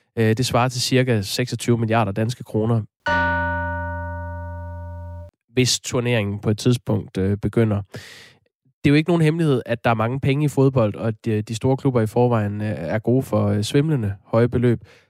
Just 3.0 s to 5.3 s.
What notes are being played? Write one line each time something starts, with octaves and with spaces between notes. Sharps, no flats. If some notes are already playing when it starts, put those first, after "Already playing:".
F2 D5 A#5 F#6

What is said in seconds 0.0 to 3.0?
Øh, det svarer til cirka 26 milliarder danske kroner,